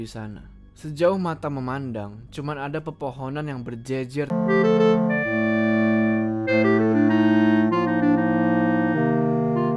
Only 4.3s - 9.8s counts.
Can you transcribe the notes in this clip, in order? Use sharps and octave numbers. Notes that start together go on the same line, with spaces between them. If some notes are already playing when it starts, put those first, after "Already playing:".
Already playing: D3 F3 A3
G4
A4
A4
D5
A2 A3
A2 A3 C5
G4
A4
D4
D#4
A2 F3 A#3 F4
D#4
D4
D#4
C3 D#3 A#3
F4